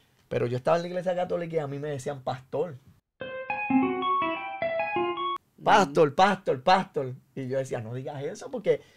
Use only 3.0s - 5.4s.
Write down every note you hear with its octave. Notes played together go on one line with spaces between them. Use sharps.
C5
G#5
C4
F#4
C#6
E4
G5
E5
G#5
F4
C#6